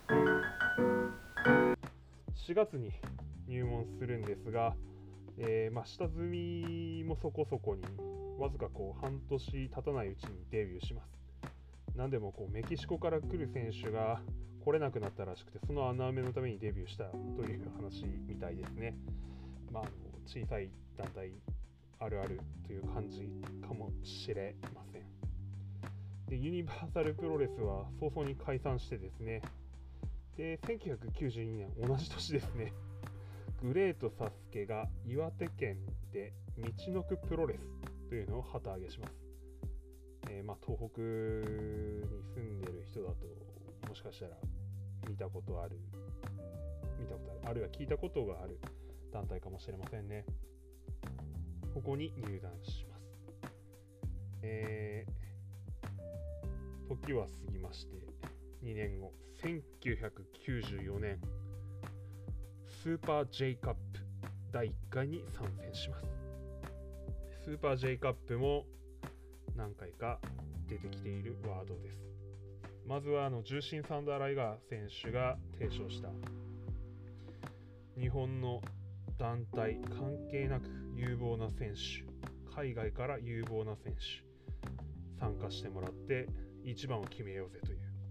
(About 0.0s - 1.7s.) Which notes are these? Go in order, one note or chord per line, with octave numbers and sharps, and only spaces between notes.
F#2 D3 F#3 A3 G#6
F#6
G#6
F#6
G#2 F#3 B3
G#6
D2 D3 F#3 B3 F#6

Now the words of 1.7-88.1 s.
4月に 入門するんですが、えー、まあ、下積みもそこそこに、わずかこう半年経たないうちにデビューします。何でもこうメキシコから来る選手が来れなくなったらしくてその穴埋めのためにデビューしたという話みたいですね。まあ、小さい団体あるあるという感じかもしれません。でユニバーサルプロレスは早々に解散してですね。で1992年同じ年ですね。グレートサスケが岩手県で道のくプロレスというのを旗揚げします。えー、まあ、東北に住んでる人だともしかしたら見たことある見たことあるあるいは聞いたことがある団体かもしれませんね。ここに入団します。えー、時は過ぎまして 2年後1994年 スーパー J カップ 第1回に参戦します。スーパー J カップも 何回か出てきているワードです。まずはあの重心サンダー・ライガー選手が提唱した。日本の団体関係なく有望な選手。海外から有望な選手。参加してもらって一番を決めようぜという